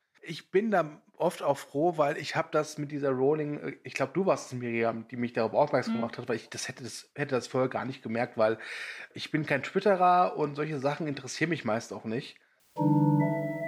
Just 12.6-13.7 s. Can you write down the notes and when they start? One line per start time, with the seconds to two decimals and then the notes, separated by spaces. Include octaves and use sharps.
12.78 D3 E3 G3 D4 D#4
13.21 E5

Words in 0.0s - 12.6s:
Ich bin da oft auch froh, weil ich habe das mit dieser Rolling, ich glaube, du warst es, Miriam, die mich darauf aufmerksam mhm. gemacht hat, weil ich das hätte, das hätte das vorher gar nicht gemerkt, weil ich bin kein Twitterer und solche Sachen interessieren mich meist auch nicht.